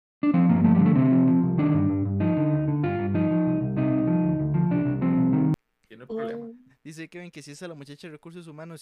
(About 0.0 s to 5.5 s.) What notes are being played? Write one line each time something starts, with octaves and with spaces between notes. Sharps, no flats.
D4
F3 C4
G2 A#3
F3 A3
G3
D3
A3
C3 C4
F3
F3
C2
D#3 D4
G2
G2
G2
F3 D#4
D3
D2
D3
G2 F4
G2
F3 D#4
F3
C2
C2
C3 D#4
C2
F3
D2
D2
F3
C2 D4
C2
F3 C4
C2
D#3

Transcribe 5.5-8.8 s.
Que no hay problema. Mm, Dice Kevin que si es a la muchacha de recursos humanos.